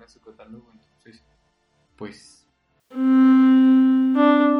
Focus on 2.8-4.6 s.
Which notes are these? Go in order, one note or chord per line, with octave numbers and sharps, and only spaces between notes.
C4
D4